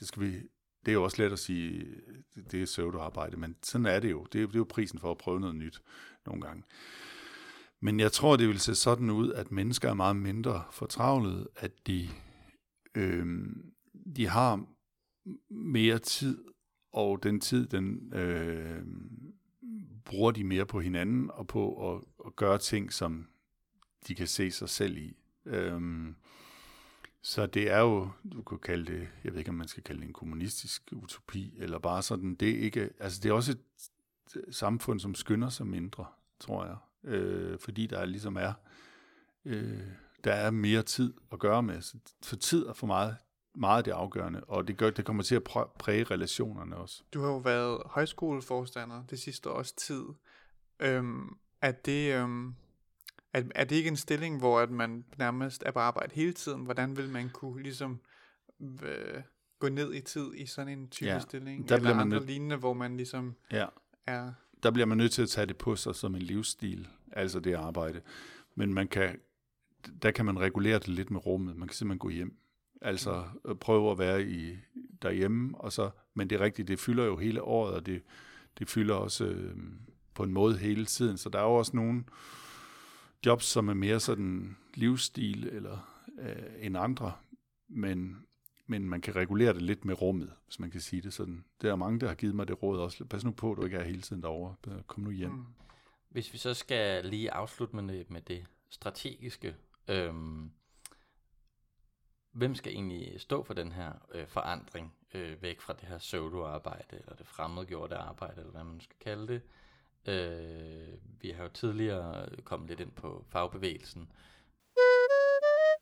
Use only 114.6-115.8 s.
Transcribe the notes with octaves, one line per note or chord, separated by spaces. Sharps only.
B4
C#5
D5
D#5